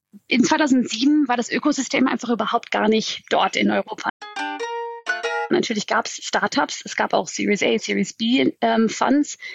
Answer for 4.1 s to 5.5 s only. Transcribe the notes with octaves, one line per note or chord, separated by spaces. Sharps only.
G#4
D4 G4
A#4 A#5
A3 F4 E5 F#6
A#4 E5 G#5 A#5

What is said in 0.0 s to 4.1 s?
in 2007 war das Ökosystem einfach überhaupt gar nicht dort in Europa.